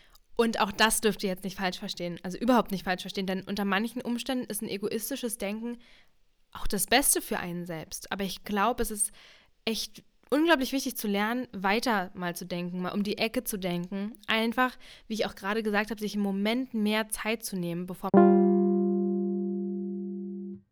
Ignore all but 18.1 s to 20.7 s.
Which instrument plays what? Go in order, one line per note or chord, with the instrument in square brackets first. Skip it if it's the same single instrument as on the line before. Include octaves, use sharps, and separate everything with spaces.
[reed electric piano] G3 F4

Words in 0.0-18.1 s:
Und auch das dürft ihr jetzt nicht falsch verstehen, also überhaupt nicht falsch verstehen, denn unter manchen Umständen ist ein egoistisches Denken auch das Beste für einen selbst. Aber ich glaube, es ist echt unglaublich wichtig zu lernen, weiter mal zu denken, mal um die Ecke zu denken. Einfach, wie ich auch gerade gesagt habe, sich im Moment mehr Zeit zu nehmen, bevor